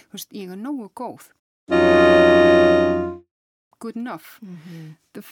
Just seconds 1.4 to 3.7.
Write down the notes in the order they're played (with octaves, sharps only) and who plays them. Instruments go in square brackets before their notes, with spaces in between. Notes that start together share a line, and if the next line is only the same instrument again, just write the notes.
[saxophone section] F2 F#3 C#4 D#4 F4 D#5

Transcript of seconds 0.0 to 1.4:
þú veist, ég er nógu góð.